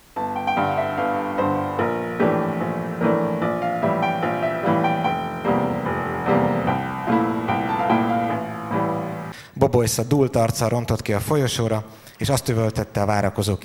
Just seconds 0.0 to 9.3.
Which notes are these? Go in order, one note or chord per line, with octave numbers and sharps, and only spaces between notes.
G1 A5
G5
G5
G2 D3 F5
E5
G1 F5
G2 D3 C5
A#1 A#4
A2 E3 A3 D4 G4
A#1
A2 E3 A3 D4 A#4
A#1 D5
F5
A2 E3 G3 E5
G5
A#1 F5
E5
A2 E3 G3 F5
G5
F1 G5
E2 C3 G3 A#3
F1
E2 C3 G3 A#3
C2 G5
A#2 A3 E4 F5
C2 G5
A5
F5
A#2 A3 E4 G5
F5
A1
A2 E3 G3